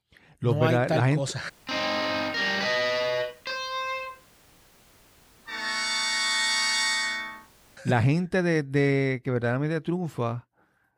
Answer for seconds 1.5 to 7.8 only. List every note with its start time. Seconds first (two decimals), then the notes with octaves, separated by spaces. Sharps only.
1.69 C4 D#4
2.34 G3 A#4
2.60 B4 D#5
3.47 C5
5.49 A3 B3 D#4 A5 A#5 C#6